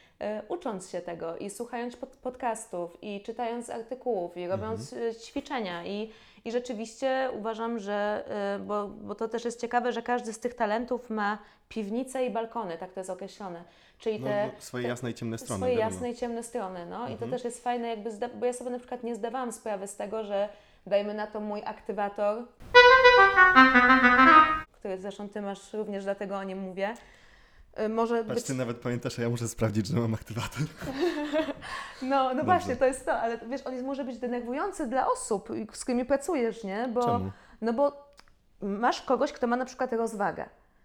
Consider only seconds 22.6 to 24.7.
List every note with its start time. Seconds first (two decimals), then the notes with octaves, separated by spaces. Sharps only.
22.75 B4
22.90 C5
23.04 B4
23.18 G4
23.37 F#4
23.56 C4
23.74 B3
23.89 C4
24.03 B3
24.18 C4
24.26 E4
24.32 D#4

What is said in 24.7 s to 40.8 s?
który zresztą Ty masz również, dlatego o nim mówię, y, może Patrz, być... ty nawet pamiętasz, a ja muszę sprawdzić, że mam aktywator. No, no Dobrze. właśnie, to jest to, ale wiesz, on jest, może być denerwujący dla osób, z którymi pracujesz, nie? Bo, Czemu? No bo masz kogoś, kto ma na przykład rozwagę.